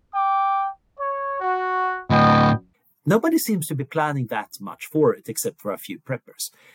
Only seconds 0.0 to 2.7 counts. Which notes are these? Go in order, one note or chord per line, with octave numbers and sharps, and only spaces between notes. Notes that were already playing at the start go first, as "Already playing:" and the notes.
G5 D6
C#5
F#4
D2 A2 B3 D#5 G5